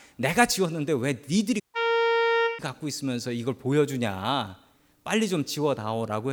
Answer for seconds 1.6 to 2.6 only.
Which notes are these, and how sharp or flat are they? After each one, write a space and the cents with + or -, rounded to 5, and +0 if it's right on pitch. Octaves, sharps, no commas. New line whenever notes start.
A#4 -15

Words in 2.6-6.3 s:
갖고 있으면서 이걸 보여주냐. 빨리 좀 지워다오라고